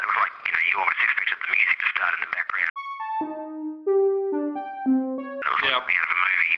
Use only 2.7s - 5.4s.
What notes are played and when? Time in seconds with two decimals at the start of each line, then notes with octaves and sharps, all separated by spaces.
2.76 C#6
3.00 A5
3.21 D#4
3.86 G4
4.32 D4
4.56 G5
4.86 C4
5.18 C#5